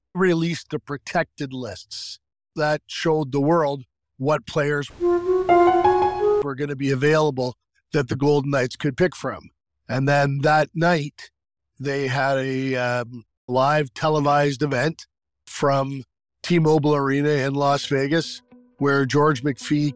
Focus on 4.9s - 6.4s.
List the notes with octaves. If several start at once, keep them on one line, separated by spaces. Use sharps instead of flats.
F4
F#4
F4 F5
F#5
F4
F#4 G#5
G#5
G#4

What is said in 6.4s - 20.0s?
were going to be available that the Golden Knights could pick from. And then that night, they had a um, live televised event from T Mobile Arena in Las Vegas, where George McPhee,